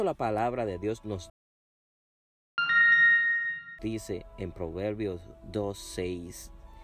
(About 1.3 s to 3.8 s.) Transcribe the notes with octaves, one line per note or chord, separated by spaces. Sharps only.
F6
A#6
A#6
A#6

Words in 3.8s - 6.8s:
dice en Proverbios 2.6,